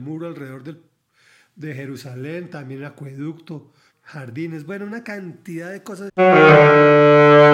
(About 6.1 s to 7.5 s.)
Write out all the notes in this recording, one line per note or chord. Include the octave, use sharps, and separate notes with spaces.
F#3
D#3
D3